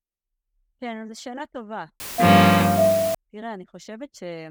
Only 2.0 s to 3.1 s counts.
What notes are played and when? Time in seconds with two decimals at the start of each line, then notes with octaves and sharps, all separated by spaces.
2.18 G2 F3 A#3 C#4 F5
2.78 E5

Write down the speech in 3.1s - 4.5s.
תראה, אני חושבת